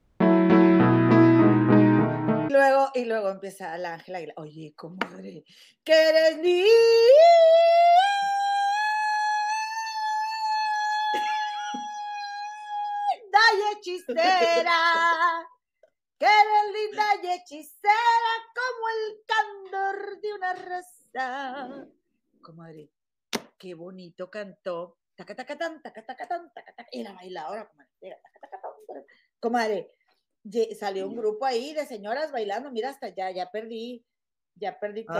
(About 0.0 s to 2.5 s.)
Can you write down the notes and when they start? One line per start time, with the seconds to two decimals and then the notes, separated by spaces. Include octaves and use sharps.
0.20 F#3 A3 E4
0.50 F#3 A3 E4
0.80 B2 A3 E4
1.09 B2 A3 E4
1.39 B2 G#3 D#4
1.68 B2 G#3 D#4
1.98 D#3 A3 D#4
2.28 D#3 A3 D#4